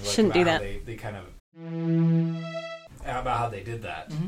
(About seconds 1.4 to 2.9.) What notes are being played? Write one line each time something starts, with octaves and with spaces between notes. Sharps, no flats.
E3
E5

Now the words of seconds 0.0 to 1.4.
Like, shouldn't do how that. They, they kind of